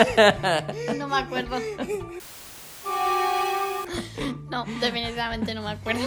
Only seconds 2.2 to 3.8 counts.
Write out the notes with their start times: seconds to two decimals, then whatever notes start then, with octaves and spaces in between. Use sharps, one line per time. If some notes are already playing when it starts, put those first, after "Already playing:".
2.85 F#4 G4 G#5 D6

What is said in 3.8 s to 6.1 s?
No, definitivamente no me acuerdo.